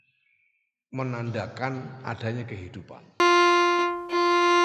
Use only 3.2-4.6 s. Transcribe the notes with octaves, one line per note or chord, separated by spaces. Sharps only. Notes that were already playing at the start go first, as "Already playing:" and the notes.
Already playing: F4
F4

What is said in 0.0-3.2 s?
menandakan adanya kehidupan.